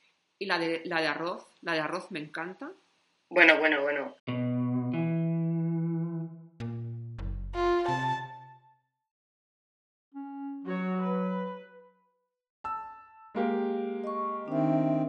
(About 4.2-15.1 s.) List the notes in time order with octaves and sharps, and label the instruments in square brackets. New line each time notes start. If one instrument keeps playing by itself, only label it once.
[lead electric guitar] B2
E3
[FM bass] A#2
F#1
[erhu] F4
[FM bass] C3 [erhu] A5
[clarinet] C#4
[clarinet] F#3 [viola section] F#4 C#5
[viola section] B4
[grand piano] A5 E6
G#3 A#3 G4
[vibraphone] D#5 C#6
[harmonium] D#3 C4 [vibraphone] D4 E5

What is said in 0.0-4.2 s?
y la de, la de arroz. La de arroz me encanta. Bueno, bueno, bueno.